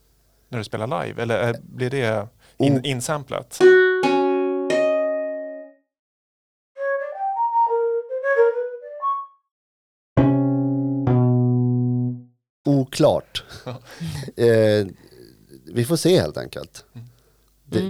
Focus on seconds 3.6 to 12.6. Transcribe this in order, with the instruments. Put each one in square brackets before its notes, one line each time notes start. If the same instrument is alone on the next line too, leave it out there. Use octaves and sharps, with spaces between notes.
[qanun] F#4
C#4
D#5
[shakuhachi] C#5
D5
G5
A#5
A#5
A#4
C5
C#5
A#4
B4
D5
C#6
[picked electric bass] C3 C#4
B2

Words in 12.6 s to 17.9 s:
Oklart. eh, vi får se helt enkelt. Det, Mm.